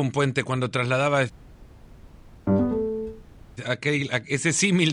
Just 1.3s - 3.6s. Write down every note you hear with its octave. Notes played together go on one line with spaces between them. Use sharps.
G2
B3
A3